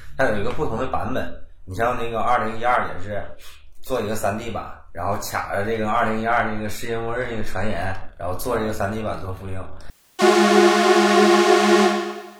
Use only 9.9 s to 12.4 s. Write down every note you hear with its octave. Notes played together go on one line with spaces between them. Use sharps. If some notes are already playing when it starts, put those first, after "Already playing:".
G#3 F4 F#4